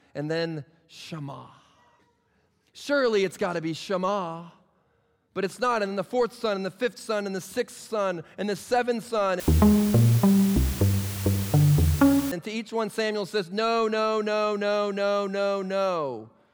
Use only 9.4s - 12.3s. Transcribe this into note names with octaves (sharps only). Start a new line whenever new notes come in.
D#2
G#3
A#2
G3
C2
G2
G2
D3
E2
C#4